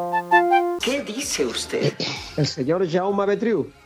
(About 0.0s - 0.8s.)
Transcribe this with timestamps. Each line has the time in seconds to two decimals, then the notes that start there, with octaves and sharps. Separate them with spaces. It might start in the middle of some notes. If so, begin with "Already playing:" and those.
Already playing: F3
0.12 A5
0.31 F4 A5
0.51 G5